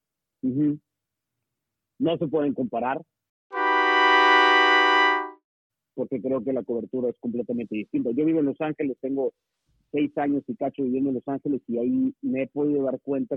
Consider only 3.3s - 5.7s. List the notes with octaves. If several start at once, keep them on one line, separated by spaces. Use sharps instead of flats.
D#4 F#4 G4 B4 B5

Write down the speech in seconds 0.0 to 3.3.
Ujú. No se pueden comparar